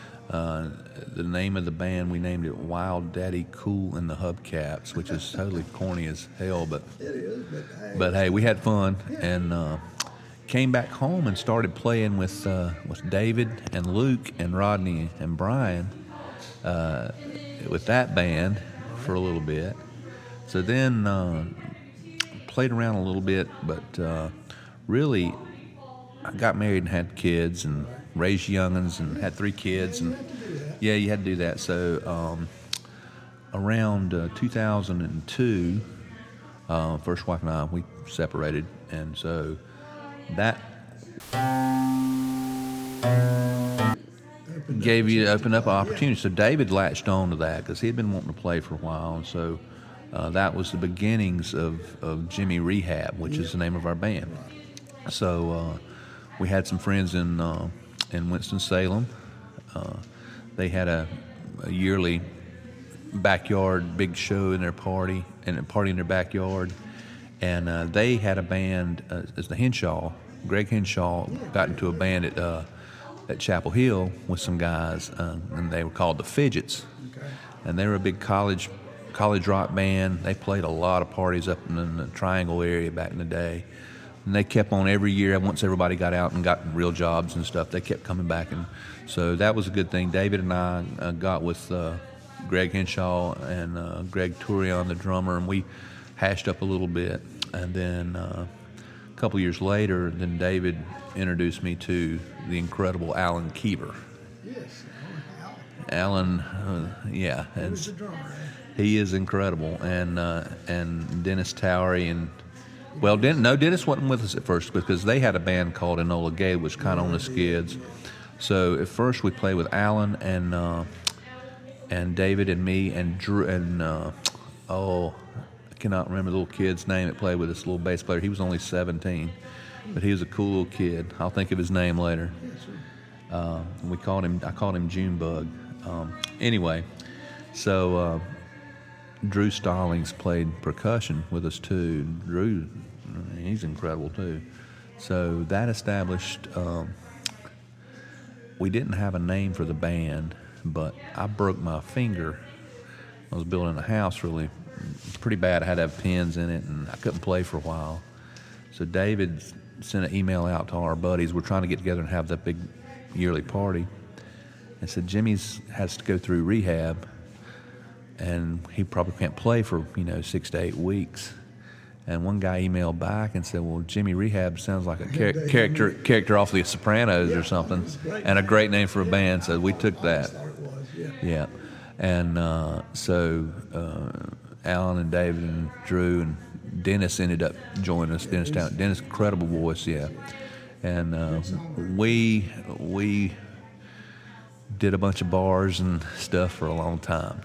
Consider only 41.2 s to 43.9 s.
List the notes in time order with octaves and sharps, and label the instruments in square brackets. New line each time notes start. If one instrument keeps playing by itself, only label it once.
[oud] C3
B2
A2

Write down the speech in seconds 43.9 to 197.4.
opened gave you opened up an Yeah. opportunity. So David latched on to that because he had been wanting to play for a while, and so uh, that was the beginnings of, of Jimmy Rehab, which is the name of our band. So uh, we had some friends in uh, in Winston Salem. They had a, a yearly backyard big show in their party and a party in their backyard, and uh, they had a band uh, as the Henshaw. Greg Henshaw got into a band at uh, at Chapel Hill with some guys, uh, and they were called the Fidgets, Okay. and they were a big college college rock band. They played a lot of parties up in the Triangle area back in the day. And they kept on every year. Once everybody got out and got real jobs and stuff, they kept coming back, and so that was a good thing. David and I uh, got with uh, Greg Henshaw and uh, Greg Turion, the drummer, and we hashed up a little bit. And then uh, a couple years later, then David introduced me to the incredible Alan Keever. Yes. Al, Alan, uh, yeah, he and was the drummer. he is incredible, and uh, and Dennis Towery and well, Den- no, Dennis wasn't with us at first because they had a band called Enola Gay, which kind of on the skids. So at first we played with Alan and uh, and David and me and Drew and uh, oh, I cannot remember the little kid's name that played with us, little bass player. He was only seventeen, but he was a cool little kid. I'll think of his name later. Uh, we called him. I called him Junebug. Um, anyway, so. Uh, Drew Stallings played percussion with us too. Drew, he's incredible too. So that established. Um, we didn't have a name for the band, but I broke my finger. I was building a house really pretty bad. I had to have pins in it, and I couldn't play for a while. So David sent an email out to all our buddies. We're trying to get together and have that big yearly party. and said Jimmy's has to go through rehab, and he probably can't play for you know six to eight weeks. And one guy emailed back and said, "Well, Jimmy Rehab sounds like a char- character character off The Sopranos or something, and a great name for a band." So we took that. Yeah, and uh, so uh, Alan and David and Drew and Dennis ended up joining us. Dennis Town, Dennis, incredible voice, yeah, and uh, we we did a bunch of bars and stuff for a long time.